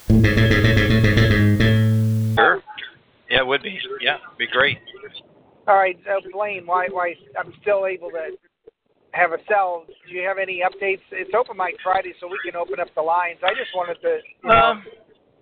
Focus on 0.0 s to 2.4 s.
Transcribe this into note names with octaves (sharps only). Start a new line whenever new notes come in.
A2
G#2
A2
G#2
A2
G#2
A2
G#2
A2
G#2
A2